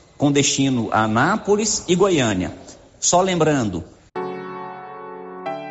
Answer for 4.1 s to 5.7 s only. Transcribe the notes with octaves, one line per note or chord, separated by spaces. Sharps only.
D2 C#3 F#3 F#4 A4
D3 E5 G5